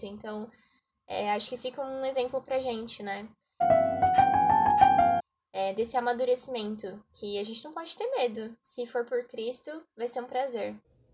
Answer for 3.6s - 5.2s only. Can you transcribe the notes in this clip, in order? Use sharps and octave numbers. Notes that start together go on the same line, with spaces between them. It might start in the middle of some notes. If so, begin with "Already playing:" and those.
Already playing: F5 F#5
E5
F#5
G5
G#5
A5
G#5
G5
F5